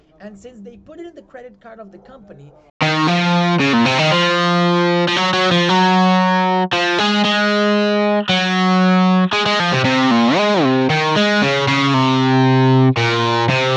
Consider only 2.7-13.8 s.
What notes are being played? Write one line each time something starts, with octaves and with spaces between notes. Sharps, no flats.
D#3
F3
C#3
A#2
C3
D#3
F3
F3
F#3
F#3
F3
F#3
F3
G#3
G#3
F#3
G#3
G#3
F3
C3
C3
A#2
G#3
C3
D#3
G#3
C#3
C#3
C3
A#2
C3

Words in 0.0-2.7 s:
And since they put it in the credit card of the company,